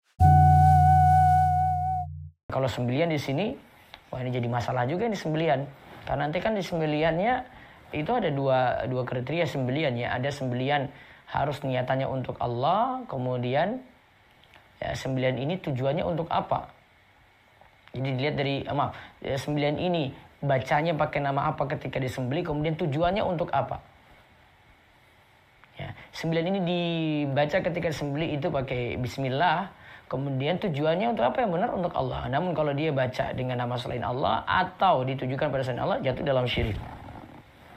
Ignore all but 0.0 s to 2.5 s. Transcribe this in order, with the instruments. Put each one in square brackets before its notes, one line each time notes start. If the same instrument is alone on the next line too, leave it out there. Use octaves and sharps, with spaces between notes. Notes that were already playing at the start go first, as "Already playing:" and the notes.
[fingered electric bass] F2 D3 [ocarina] F#5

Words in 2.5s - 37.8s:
kalau sembelian di sini, wah ini jadi masalah juga ini sembelian. Karena nanti kan di sembeliannya itu ada dua dua kriteria sembelian ya. Ada sembelian harus niatannya untuk Allah, kemudian ya, sembelian ini tujuannya untuk apa? Jadi dilihat dari eh, maaf ya, sembilan ini bacanya pakai nama apa ketika disembeli, kemudian tujuannya untuk apa? Ya, sembilan ini dibaca ketika disembeli itu pakai Bismillah, kemudian tujuannya untuk apa yang benar untuk Allah. Namun kalau dia baca dengan nama selain Allah atau ditujukan pada selain Allah jatuh dalam syirik.